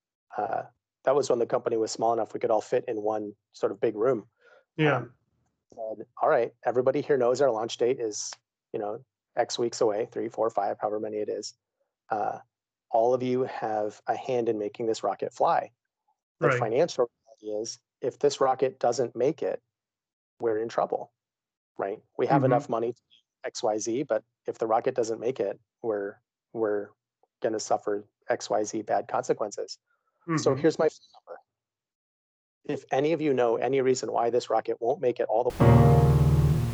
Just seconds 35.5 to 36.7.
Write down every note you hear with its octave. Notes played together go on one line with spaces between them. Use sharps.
D#2 A#2 C#3 A#3